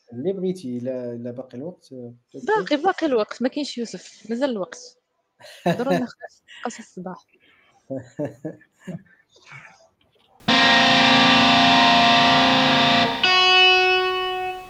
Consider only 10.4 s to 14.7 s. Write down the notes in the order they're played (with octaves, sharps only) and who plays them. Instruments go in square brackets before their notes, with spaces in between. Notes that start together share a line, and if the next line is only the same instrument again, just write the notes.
[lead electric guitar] A#3 C4
[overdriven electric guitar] F#4